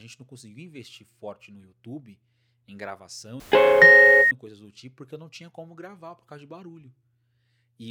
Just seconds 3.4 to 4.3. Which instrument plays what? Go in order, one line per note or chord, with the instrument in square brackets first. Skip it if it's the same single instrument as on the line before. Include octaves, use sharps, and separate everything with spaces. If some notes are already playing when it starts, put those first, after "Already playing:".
[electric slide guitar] G#4 C5 C#5
[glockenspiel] A#6